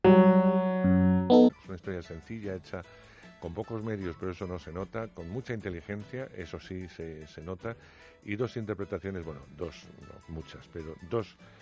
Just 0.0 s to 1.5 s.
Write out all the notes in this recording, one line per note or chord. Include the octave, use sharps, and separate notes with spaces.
F#3 G3
F#2
B3 D#4 A4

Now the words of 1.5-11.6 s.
Es una historia sencilla, hecha con pocos medios, pero eso no se nota, con mucha inteligencia, eso sí se, se nota, y dos interpretaciones, bueno, dos, no, muchas, pero dos